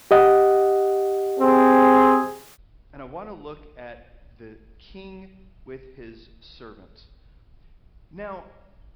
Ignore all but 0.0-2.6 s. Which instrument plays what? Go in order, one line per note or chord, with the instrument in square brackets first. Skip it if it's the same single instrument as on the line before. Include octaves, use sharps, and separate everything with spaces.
[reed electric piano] G4 D#5 F#5
[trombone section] C4 G#4